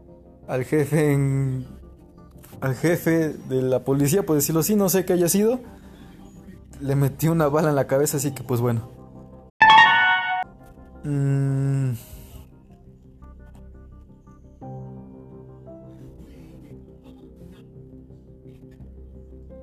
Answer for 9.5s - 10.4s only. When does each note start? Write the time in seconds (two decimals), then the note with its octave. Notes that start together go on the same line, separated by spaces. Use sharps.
9.62 A5
9.70 C#6
9.78 A#5
9.86 F#5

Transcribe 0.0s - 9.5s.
al jefe en, al jefe de la policía, por decirlo así, no sé qué haya sido. Le metió una bala en la cabeza, así que pues bueno.